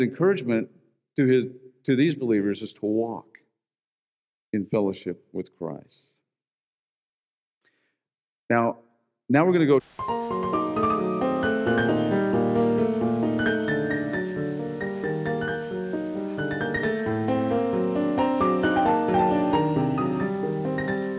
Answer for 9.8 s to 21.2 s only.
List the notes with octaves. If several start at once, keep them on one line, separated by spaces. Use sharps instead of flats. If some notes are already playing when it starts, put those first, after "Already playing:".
C6
A#3 A#5
F#3 C6
C6
D#4 D6
A3 D#6
D6
D#6
F#3
C4
A3 F#6
A#2 F#6
G6
D#4
G3
A#2
A#3
A3
A#2
D#4
F#6
A3 G6
D3 A6
D4 A#6
F#3 A6
D3
A#3
G3 A#6
D#3 A6
A#3 A6
F#6
A#3 G6
F#3
D#4
G3
D3 F#6
A6
A#3 G6
A#6
A3 A6
A2
C4
A#3
F#3
D4
C4 A#5
F#3 D6
D#4 F#6
G5
A#3 A5
F#3
G5
A5
D4
D#3 A#5
C3
F#3 D#6
G3 A6
D#3
C4
A#6
G3 A6